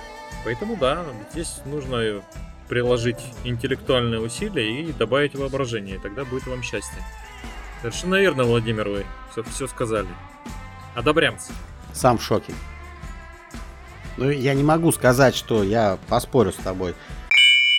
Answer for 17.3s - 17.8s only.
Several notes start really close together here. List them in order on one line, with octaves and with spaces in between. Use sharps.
D7 C#7 F#7